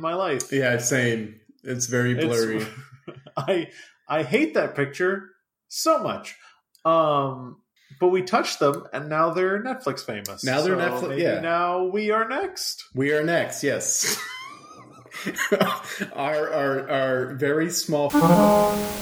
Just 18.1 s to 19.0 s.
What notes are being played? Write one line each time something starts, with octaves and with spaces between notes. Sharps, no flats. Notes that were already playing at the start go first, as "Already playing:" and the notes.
D4
E3
F3
G#3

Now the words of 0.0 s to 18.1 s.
my life. yeah, same. It's very It's- blurry. I I hate that picture so much. Um, but we touched them, and now they're Netflix famous. Now they're So Netflix- yeah. Now we are next. We are next, yes. our, our our very small